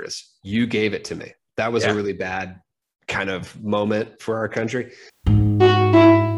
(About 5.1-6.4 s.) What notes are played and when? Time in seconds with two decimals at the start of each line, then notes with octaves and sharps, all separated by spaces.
5.26 G#2
5.61 F#4
5.94 E4